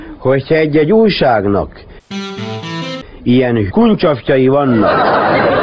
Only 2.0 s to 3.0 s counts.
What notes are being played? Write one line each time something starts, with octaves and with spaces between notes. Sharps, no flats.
G3
A2
E3
C4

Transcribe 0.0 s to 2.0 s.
hogyha egy-egy újságnak